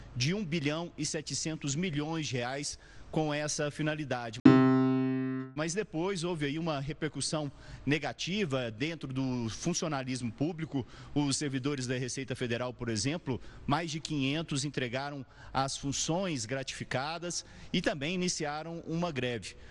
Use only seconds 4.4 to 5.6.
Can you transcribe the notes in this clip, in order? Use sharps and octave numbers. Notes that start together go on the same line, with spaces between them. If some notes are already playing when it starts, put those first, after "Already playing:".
C3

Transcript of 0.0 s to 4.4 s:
de 1 bilhão e 700 milhões de reais com essa finalidade.